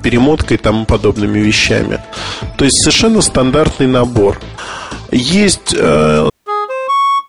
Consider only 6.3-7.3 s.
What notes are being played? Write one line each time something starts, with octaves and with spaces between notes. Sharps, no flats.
G#4
C5
C#6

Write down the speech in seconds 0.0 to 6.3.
перемоткой и тому подобными вещами. То есть совершенно стандартный набор. Есть э,